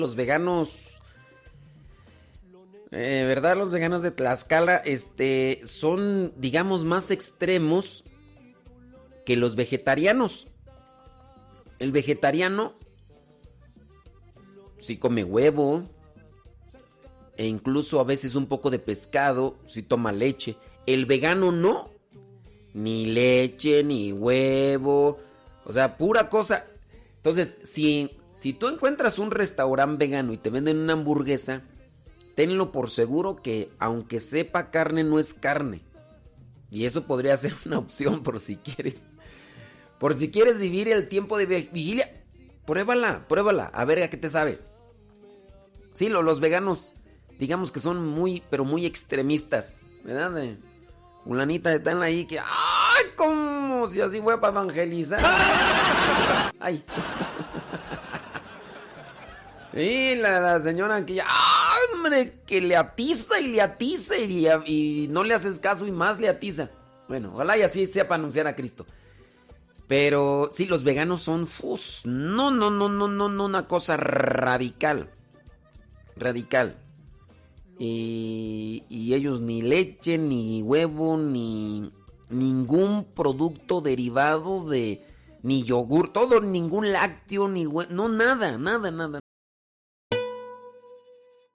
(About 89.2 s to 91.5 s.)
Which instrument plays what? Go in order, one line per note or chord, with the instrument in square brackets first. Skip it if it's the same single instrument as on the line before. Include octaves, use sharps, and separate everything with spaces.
[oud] B4